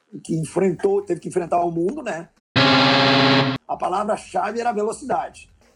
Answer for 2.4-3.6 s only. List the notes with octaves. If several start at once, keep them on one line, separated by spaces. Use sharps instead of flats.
C3 C#4